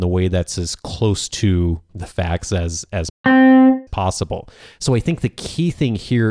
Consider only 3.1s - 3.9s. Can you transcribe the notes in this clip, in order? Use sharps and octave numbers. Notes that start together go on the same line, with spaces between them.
C4